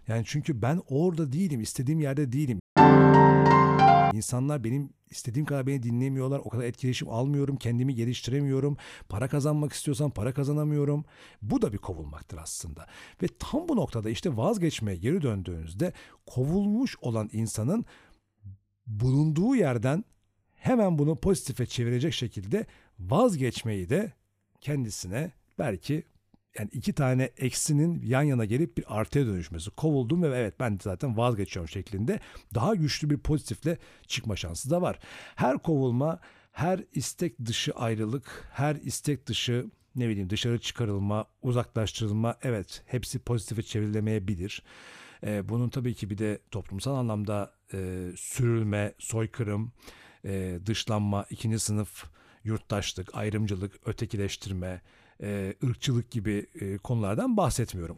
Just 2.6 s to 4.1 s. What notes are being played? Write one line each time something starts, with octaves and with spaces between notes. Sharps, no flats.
F2 D3 G3 C4 A5
A#5
A#5
C6
G5
F5